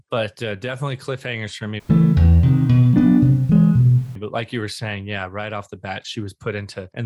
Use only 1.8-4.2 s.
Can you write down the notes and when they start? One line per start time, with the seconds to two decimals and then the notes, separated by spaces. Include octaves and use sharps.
1.89 C#3 E3 A3
2.16 E2
2.43 C3 D#3
2.69 B2
2.96 F#3 B3 D4
3.22 C3
3.49 E3 G#3
3.75 B2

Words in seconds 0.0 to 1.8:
But uh, definitely cliffhangers for me.